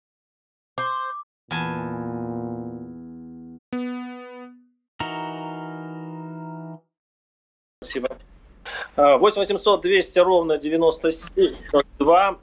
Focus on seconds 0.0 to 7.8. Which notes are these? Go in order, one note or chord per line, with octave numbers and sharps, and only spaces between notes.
C5 D6
E2 A#2 G#5 A5
B3
E3 D#4 F#4 A#4